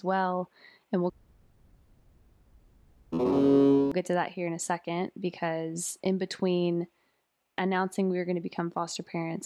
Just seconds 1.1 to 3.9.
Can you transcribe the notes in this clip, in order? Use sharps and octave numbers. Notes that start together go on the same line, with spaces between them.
E2
B2
F#2
C#3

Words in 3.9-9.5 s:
get to that here in a second because in between announcing we were going to become foster parents